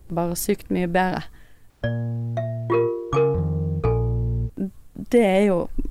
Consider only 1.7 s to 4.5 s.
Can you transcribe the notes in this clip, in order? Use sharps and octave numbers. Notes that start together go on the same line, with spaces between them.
A#2 D5
E5
F4 G4 A#4
C#3 A#4 G#5 D6
F2 D#3
A#1 A#2 A4 G#5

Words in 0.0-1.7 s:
bare sykt mye bedre.